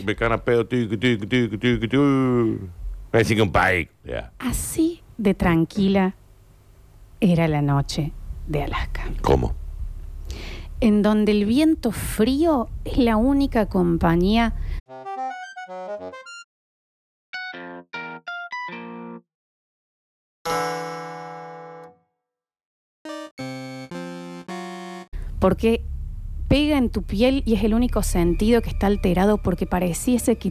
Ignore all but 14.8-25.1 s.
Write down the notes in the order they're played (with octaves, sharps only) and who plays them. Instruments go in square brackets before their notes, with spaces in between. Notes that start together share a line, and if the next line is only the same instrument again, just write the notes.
[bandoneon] C3
G4
C4
F#5
G6
F#5
F#3
G#3
F#2
C5
F6
[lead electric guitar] F#5
F2 F3
E2 A#4
F5
B5
F3 A#3
[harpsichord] D3 E3
[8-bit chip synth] D#4 D5
C3 C4 C#7
F3 C4
F#3 F4 F#4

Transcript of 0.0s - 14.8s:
me, me cagan a pedo. Tiqui, tiqui, tiqui, tiqui, tiqui. Va a decir que un país. Así de tranquila era la noche de Alaska. ¿Cómo? en donde el viento frío es la única compañía